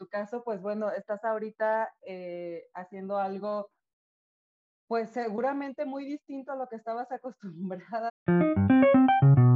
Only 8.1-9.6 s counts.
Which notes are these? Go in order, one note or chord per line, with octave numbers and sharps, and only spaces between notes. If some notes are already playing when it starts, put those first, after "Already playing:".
F3
D#4
G2
C4
C#5
C4
G5
C#3
B2